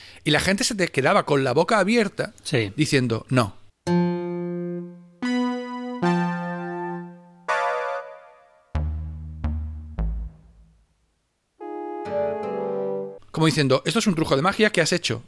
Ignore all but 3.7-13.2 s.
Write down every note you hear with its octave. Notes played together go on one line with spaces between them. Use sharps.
F3
B3 B5
F3 G5 A5
B4 C#5 D#5 F5 A5 D6
D#2
D#2
A1
D#4 F4 G#4
F#2 D3 A3
D3 G3 C4 B4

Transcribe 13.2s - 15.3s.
Como diciendo, esto es un truco de magia que has hecho.